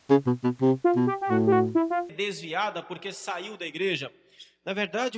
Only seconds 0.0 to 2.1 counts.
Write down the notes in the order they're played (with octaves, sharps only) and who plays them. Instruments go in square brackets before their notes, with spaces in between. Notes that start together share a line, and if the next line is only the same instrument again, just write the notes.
[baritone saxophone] C#3
B2
B2
C3
[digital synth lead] F4
[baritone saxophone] B2
[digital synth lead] G4
G4
[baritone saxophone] A2 [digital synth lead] F#4
[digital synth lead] G4
F#4
E4
F4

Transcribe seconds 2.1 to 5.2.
desviada porque saiu da igreja. Na verdade,